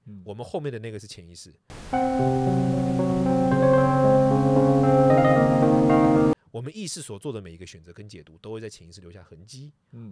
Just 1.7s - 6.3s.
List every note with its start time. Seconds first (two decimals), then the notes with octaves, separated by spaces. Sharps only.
1.93 C4 F#5
2.19 C3
2.47 F#3
2.73 F#3
2.99 F#3
3.26 C4
3.52 C#3 C5
3.62 C#5
3.73 C4 C5
4.04 G#3
4.31 C#3
4.57 C#3
4.83 C4
5.10 D#3 D#5
5.18 F5
5.25 D#5
5.36 A#3
5.62 D#3
5.89 D#3 F5
6.16 A#3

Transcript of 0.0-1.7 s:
嗯。我们后面的那个是潜意识，